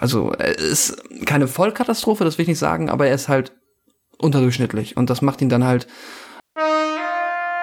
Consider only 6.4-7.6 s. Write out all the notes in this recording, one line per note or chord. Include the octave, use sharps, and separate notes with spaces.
D#4
F4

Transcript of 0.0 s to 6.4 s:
Also es ist keine Vollkatastrophe, das will ich nicht sagen, aber er ist halt unterdurchschnittlich. Und das macht ihn dann halt